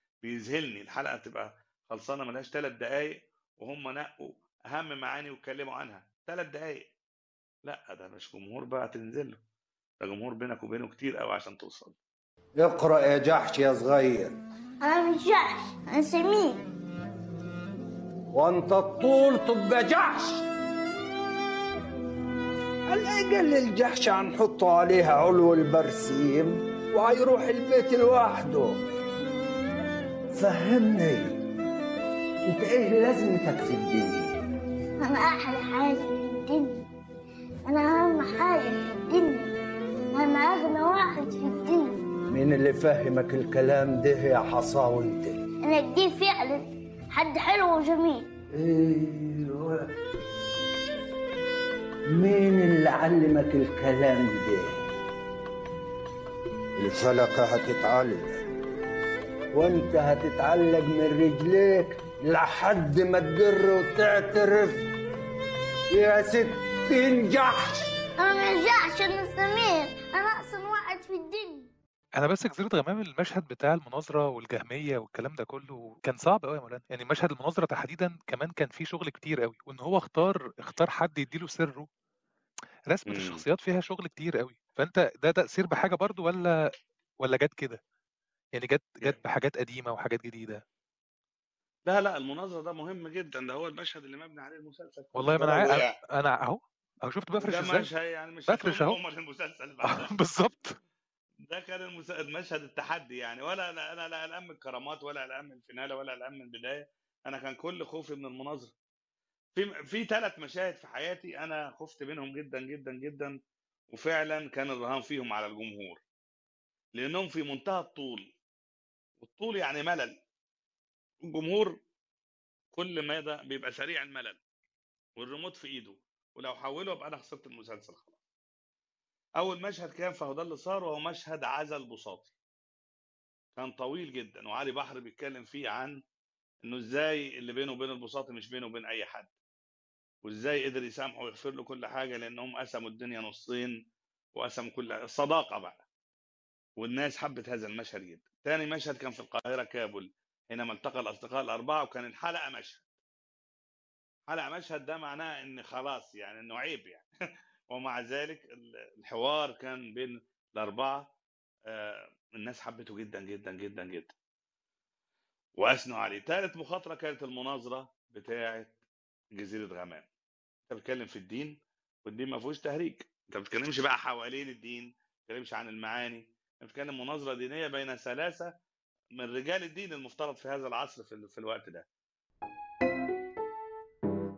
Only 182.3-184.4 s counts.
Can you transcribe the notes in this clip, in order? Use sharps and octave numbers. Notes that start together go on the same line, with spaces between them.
G#5
C2 C4 F4 C5 B6 D#7
F#4
A4
G2 E3 G3 G#3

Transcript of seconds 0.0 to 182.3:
بيذهلني. الحلقة تبقى خلصانة ملهاش ثلاث دقائق وهم نقوا أهم معاني واتكلموا عنها. ثلاث دقائق لا ده مش جمهور بقى تنزل له. ده جمهور بينك وبينه كتير قوي عشان توصل. اقرأ يا جحش يا صغير. أنا مش جحش أنا سمين وأنت الطول تبقى جحش. الأقل الجحش هنحطه عليها علو البرسيم وهيروح البيت لوحده. فهمني انت إيه لازمتك في الدنيا أنا أحلى حاجة في الدنيا أنا أهم حاجة في الدنيا أنا أغنى واحد في الدنيا مين اللي فهمك الكلام ده يا حصاوي انت أنا كبير فعلا حد حلو وجميل. أيوه مين اللي علمك الكلام ده؟ الفلكة هتتعلق وانت هتتعلق من رجليك لحد ما تجر وتعترف. يا ستين جحش أنا مش جحش أنا سمين أنا أحسن واحد في الدنيا. أنا بس جزيرة غمام المشهد بتاع المناظرة والجهمية والكلام ده كله كان صعب قوي يا مولانا. يعني مشهد المناظرة تحديدا كمان كان فيه شغل كتير قوي وإن هو اختار اختار حد يديله سره رسمه مم. الشخصيات فيها شغل كتير قوي فانت ده تاثير بحاجه برضو ولا ولا جت كده يعني جت جت بحاجات قديمه وحاجات جديده لا لا المناظره ده مهم جدا ده هو المشهد اللي مبني عليه المسلسل. والله ما ده أنا لو عا- وقع أنا اهو اهو شفت بفرش ده إزاي مشهد يعني مش بفرش اهو المسلسل بالظبط ده كان المس- المشهد التحدي يعني ولا لا أنا لا قلقان من الكرامات ولا قلقان من الفينالة ولا قلقان من البدايه أنا كان كل خوفي من المناظره في في ثلاث مشاهد في حياتي أنا خفت منهم جدا جدا جدا وفعلا كان الرهان فيهم على الجمهور. لأنهم في منتهى الطول والطول يعني ملل. الجمهور كل ماذا بيبقى سريع الملل والريموت في إيده. ولو حوله يبقى أنا خسرت المسلسل خلاص. أول مشهد كان فهو ده اللي صار وهو مشهد عزل البساطي كان طويل جدا وعلي بحر بيتكلم فيه عن إنه إزاي اللي بينه وبين البساطي مش بينه وبين أي حد. وإزاي قدر يسامحه ويغفر له كل حاجة لأنهم قسموا الدنيا نصين وقسموا كل صداقة بقى. والناس حبت هذا المشهد جدا. تاني مشهد كان في القاهرة كابول حينما التقى الأصدقاء الأربعة وكان الحلقة مشهد. حلقة مشهد ده معناه إن خلاص يعني إنه عيب يعني. ومع ذلك ال- الحوار كان بين الأربعة آه، الناس حبته جدا جدا جدا جدا. وأثنوا عليه. ثالث مخاطرة كانت المناظرة بتاعة جزيرة غمام. انت بتتكلم في الدين والدين ما فيهوش تهريج. انت ما بتتكلمش بقى حوالين الدين ما بتتكلمش عن المعاني. انت بتتكلم مناظرة دينية بين ثلاثة من رجال الدين المفترض في هذا العصر في, في الوقت ده.